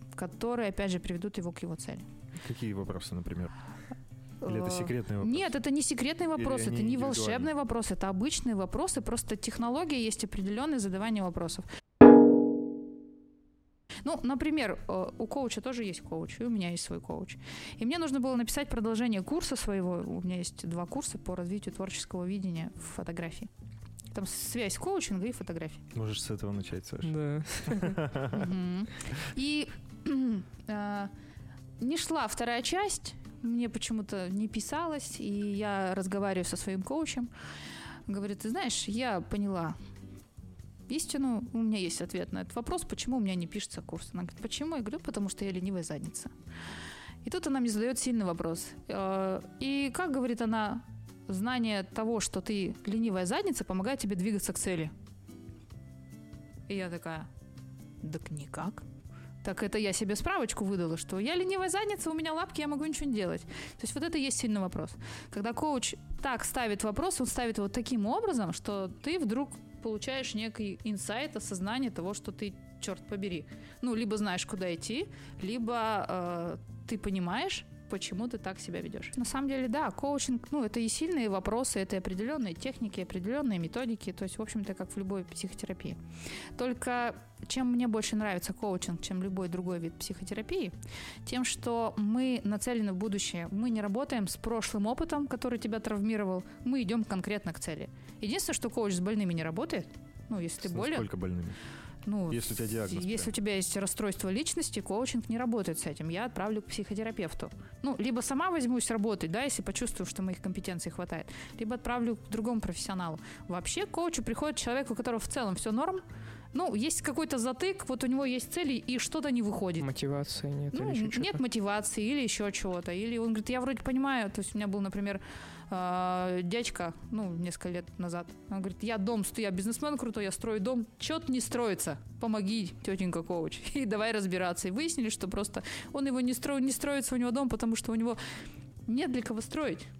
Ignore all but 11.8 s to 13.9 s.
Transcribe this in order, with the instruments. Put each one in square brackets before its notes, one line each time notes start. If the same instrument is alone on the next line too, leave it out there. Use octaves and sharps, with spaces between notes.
[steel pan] B3 D4 G#4 A#4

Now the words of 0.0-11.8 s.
которые, опять же, приведут его к его цели. Какие вопросы, например? Или это секретные вопросы? Нет, это не секретный вопрос, это не волшебный вопрос, это обычные вопросы, просто технология есть определенное задавание вопросов.